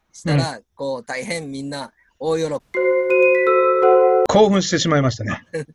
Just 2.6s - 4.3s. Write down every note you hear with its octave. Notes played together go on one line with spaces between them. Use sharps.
F#4 C5 C7
F#4 C5 D#7
D#7
B6
F#4 A4 C5 E6
F#4 A4 C5 F#5